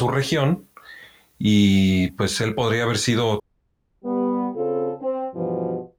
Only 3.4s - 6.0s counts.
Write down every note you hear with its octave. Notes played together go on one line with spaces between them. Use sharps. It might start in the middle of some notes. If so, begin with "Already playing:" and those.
G3 B3
C#3 C4 F4 A4
C4
G2 B2 E3 F3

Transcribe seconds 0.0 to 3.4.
su región y pues él podría haber sido